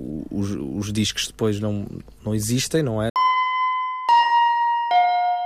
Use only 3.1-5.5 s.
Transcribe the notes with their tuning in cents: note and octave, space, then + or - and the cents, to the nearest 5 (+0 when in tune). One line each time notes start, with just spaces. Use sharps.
C6 -45
A#5 +20
F5 +40